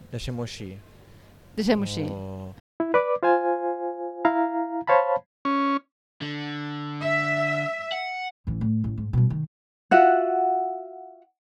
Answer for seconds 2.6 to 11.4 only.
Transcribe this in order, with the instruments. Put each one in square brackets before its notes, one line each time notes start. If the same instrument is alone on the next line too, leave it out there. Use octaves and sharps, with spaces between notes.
[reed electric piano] E4
B4 D5 D6
F4 C5 F5 G#5
E4 F5 A#5
C5 C#5 F5 A5 B5
[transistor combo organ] C#4
[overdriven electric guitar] D3
[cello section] E5
[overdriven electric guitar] F#5
[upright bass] A1 E3
A2
A1
G#2
B2 G3
D#3
[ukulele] F4 F#4 E5 F#5